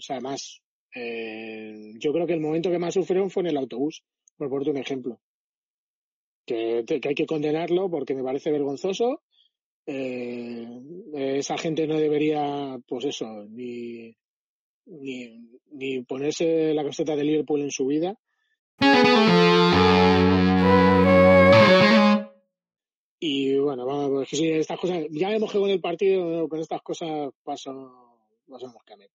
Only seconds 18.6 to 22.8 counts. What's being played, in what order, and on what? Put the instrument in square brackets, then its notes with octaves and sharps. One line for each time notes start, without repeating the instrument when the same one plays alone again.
[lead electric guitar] C#4 [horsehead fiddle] G#4
[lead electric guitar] B3
B3
A3
[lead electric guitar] F3 [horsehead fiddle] A4
[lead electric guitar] F#2 [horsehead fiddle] A4
[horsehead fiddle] B4
C#5
[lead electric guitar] A2
G#3
F#3
G#3
A3
G#3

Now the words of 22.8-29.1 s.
Y bueno, vamos, pues que si estas cosas, ya mojé con el partido, con estas cosas paso, pasamos que